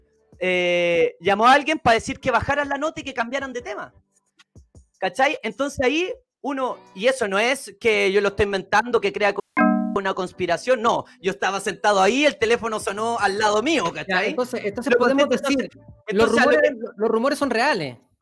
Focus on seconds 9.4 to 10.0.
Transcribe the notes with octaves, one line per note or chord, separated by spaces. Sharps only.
G3 A#3 D4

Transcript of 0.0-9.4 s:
eh, llamó a alguien para decir que bajaran la nota y que cambiaran de tema. ¿Cachai? Entonces ahí uno, y eso no es que yo lo esté inventando, que crea que